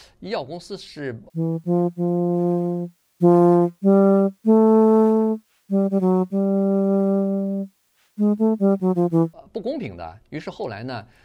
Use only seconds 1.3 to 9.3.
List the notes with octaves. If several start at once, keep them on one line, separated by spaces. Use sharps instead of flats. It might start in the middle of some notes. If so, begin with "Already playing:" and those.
E3
F3
F3
F3
G3
A3
G3
G3
F#3
G3
G#3
A3
G3
F#3
F3
E3